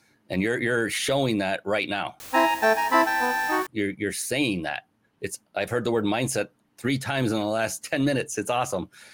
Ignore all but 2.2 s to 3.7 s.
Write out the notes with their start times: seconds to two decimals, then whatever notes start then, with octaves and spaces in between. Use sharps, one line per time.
2.33 C4 E4 G#5 A#5
2.62 A3 G5 A5
2.76 G#5 A#5
2.91 C4 E4 A5 B5
3.06 G5 A5
3.21 B3
3.49 D#4 F#4